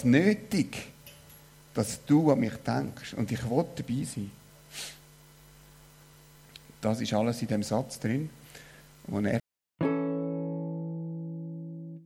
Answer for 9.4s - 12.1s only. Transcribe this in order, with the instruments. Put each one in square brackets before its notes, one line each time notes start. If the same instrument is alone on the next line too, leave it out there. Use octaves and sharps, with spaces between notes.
[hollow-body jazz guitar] E3 C#4 A4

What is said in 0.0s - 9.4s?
nötig, dass du an mich denkst. Und ich will dabei sein. Das ist alles in dem Satz drin, wo er